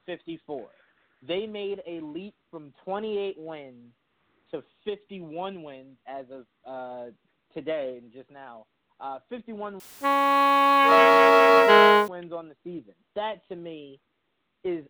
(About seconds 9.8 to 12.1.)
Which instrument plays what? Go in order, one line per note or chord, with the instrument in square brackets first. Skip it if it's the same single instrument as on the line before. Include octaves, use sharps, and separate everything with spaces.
[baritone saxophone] C#4
[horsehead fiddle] A#4 E5
[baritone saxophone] G#3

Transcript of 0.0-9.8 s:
54. They made a leap from 28 wins to 51 wins as of uh, today and just now. Uh, 51